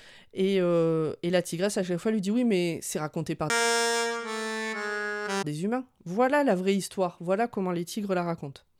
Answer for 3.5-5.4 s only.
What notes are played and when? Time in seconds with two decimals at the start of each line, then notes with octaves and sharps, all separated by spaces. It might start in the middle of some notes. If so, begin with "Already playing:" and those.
Already playing: A#3
4.21 A3
4.74 G#3
5.27 G3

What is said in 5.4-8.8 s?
des humains. Voilà la vraie histoire, voilà comment les tigres la racontent.